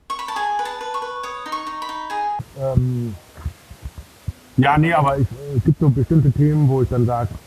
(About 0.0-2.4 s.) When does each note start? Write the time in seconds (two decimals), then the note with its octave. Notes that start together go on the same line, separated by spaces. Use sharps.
0.10 C#6
0.19 B5
0.28 A5
0.36 G#4 G#5
0.59 B4
0.65 A5
0.81 B4
0.94 C#6
1.02 B4
1.23 C#5 D#6
1.46 D#4
1.52 C#6
1.67 D#4
1.82 B5
1.89 D#4
2.10 G#4 G#5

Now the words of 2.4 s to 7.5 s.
ähm, ja, nee, aber ich, es gibt so bestimmte Themen, wo ich dann sage,